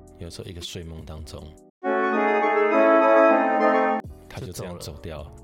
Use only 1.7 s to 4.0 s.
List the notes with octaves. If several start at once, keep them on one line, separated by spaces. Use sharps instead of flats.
A3 C#4 F#4
C#6
A3 D#4 G#4 D#6
D#6
A3 D#4 G#4 C#6
E6
C#4 E4 A4 D#6
C#4 E4 A4 D#6
D#6
A3 C4 D#4
A3 C4 D#4 C6
C#6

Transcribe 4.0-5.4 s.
他就这样走掉了。